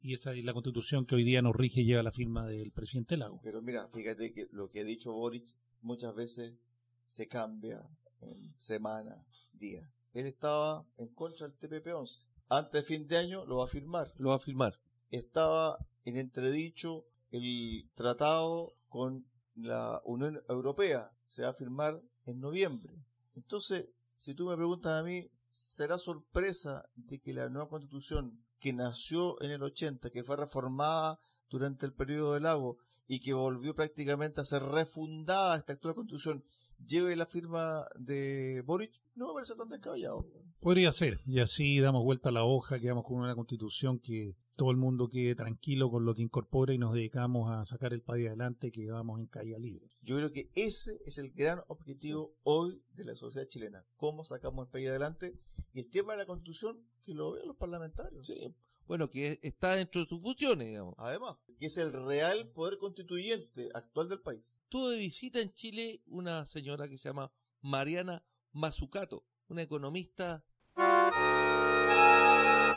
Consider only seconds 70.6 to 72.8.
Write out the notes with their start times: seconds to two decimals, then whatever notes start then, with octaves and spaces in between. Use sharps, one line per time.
70.78 G3 F4 F#4
71.11 D2 A#4 D#6
71.89 G#5 E6